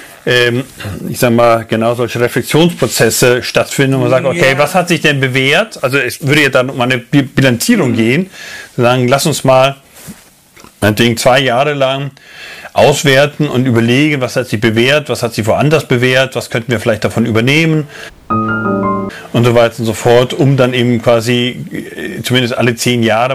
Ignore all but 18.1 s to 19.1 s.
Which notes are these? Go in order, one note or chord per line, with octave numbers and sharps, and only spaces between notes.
A2 D#6
F6
G3 D4 D#6
C6